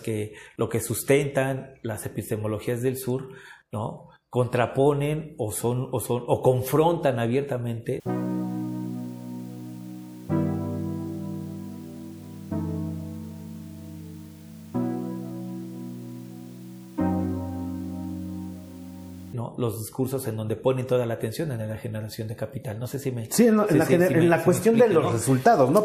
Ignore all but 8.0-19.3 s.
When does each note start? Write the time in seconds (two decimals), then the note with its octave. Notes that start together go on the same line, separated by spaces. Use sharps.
8.05 B2 F#3 B3 D#4
10.28 G2 D#3 G3 B3 E4
12.51 F#2 E3 A3 D#4
14.74 B2 F#3 B3 E4
16.98 F#2 F#3 C4 D#4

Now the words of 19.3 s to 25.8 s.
¿no? los discursos en donde ponen toda la atención en la generación de capital. No sé si me Sí, en, la, si me- en la cuestión de los ¿no? resultados, ¿no?